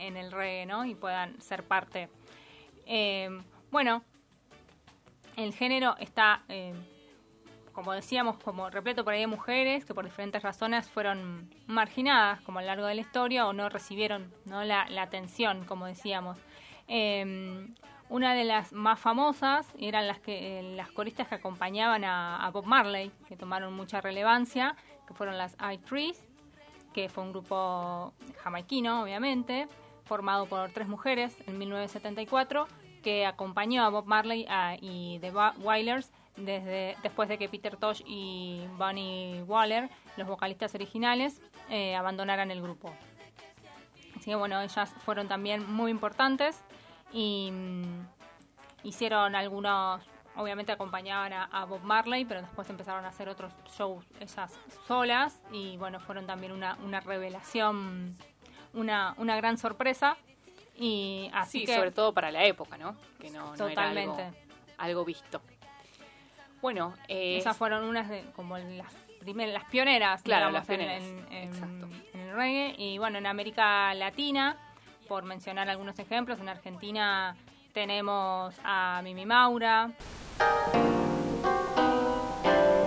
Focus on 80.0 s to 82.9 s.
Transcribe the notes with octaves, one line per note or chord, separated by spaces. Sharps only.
G#4 A#4 D5 D#5 G5 G#5
G#1 G2 F3 A#3 C#4 F4
F#4 G4 C5
B3 C4 D#4 B4
F3 G3 D4 E4 C5 D5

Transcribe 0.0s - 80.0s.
en el reggae, ¿no? Y puedan ser parte. Eh, bueno, el género está, eh, como decíamos, como repleto por ahí de mujeres que por diferentes razones fueron marginadas como a lo largo de la historia o no recibieron ¿no? La, la atención, como decíamos. Eh, Una de las más famosas eran las que las coristas que acompañaban a, a Bob Marley, que tomaron mucha relevancia, que fueron las I-Trees, que fue un grupo jamaiquino, obviamente, formado por tres mujeres en 1974, que acompañó a Bob Marley a- y The Wa- Wailers desde, después de que Peter Tosh y Bunny Waller, los vocalistas originales, eh, abandonaran el grupo. Así que bueno, ellas fueron también muy importantes y mm, hicieron algunos, obviamente acompañaban a, a Bob Marley, pero después empezaron a hacer otros shows ellas solas y bueno, fueron también una, una revelación, una, una gran sorpresa. Y así Sí, que sobre todo para la época, ¿no? Que no, no era algo, Totalmente. algo visto. Bueno, eh, esas fueron unas de como las primeras, las pioneras, Claro, digamos, las pioneras, en, en- exacto. en el reggae. Y bueno, en América Latina, por mencionar algunos ejemplos, en Argentina tenemos a Mimi Maura,